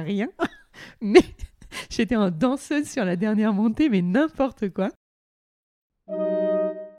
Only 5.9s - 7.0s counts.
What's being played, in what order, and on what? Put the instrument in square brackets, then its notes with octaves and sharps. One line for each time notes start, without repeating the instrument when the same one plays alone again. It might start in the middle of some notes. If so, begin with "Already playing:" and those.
[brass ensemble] F#3 G3 D#4 D#5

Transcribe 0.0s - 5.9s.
rien. mais J'étais en danseuse sur la dernière montée, mais n'importe quoi.